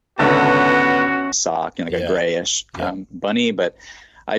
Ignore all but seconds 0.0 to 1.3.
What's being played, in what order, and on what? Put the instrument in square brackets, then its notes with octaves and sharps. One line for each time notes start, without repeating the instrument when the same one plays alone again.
[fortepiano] G#1 C#2 D3 [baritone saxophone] B3 [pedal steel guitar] C#4 E5 A5 [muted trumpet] F#4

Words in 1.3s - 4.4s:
sock, you know, like Yeah. a grayish Yeah. um, bunny. But I